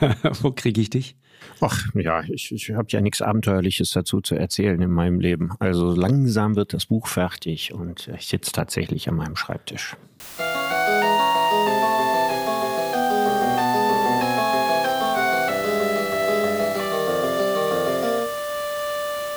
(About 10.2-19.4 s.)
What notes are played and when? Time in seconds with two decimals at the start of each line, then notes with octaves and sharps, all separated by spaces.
10.39 E3 F5
10.55 C#4
10.70 E3 F#5
10.87 G#3
11.02 E3 A#5
11.19 C#4
11.35 E3
11.50 G#3
11.66 C3 A5
11.82 A3
11.98 C3
12.14 E3
12.30 C3 G#5
12.47 A3
12.62 C3
12.77 E3
12.93 B3 G5
13.10 G#3
13.26 C2
13.41 B2
13.57 B3 A5
13.73 G#3
13.89 C2
14.05 B2
14.21 C4 G#5
14.37 A3
14.53 C3
14.69 E3
14.84 C4 G5
15.00 A3
15.16 C3 F#5
15.32 E3
15.48 G2 E5
15.64 G#3
15.80 G2
15.96 E3
16.12 G2
16.28 G#3
16.43 G2
16.60 E3
16.75 G3 D5
16.92 D#3
17.07 F2
17.23 C3
17.39 G3
17.55 D#3
17.71 F2
17.87 C3
18.02 A#3 D5